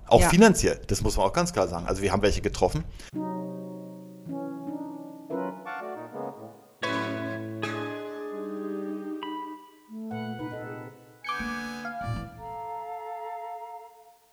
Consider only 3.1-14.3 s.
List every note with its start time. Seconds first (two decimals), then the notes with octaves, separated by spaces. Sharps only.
3.13 C3 F#3 D#4
4.26 E3 C#4
4.67 D4 D#4
5.30 F#3 C#4 F4 A#4 B4 E5
5.66 F5 F#5 A5 C#6 D6
5.81 A3 F#4 D5
5.95 A#2 D#4
6.13 C#3 G#3 A#3 B3
6.36 A2
6.83 F2 A2 B4 C#5 E5 C#6
7.63 G#3 D4 G#4
8.33 G3 D#4 G4
9.23 B5
9.89 A3
10.11 A#2 B4 F#5
10.39 C3 D#4 B4
10.51 C4 D#4 A4 D#5
10.66 G#4
11.24 D3 B3 G#5 D6 G6 C#7
11.39 A#3
11.85 F5
12.01 E1 A2 D5
12.13 E3 B3
12.38 A4 F5 A#5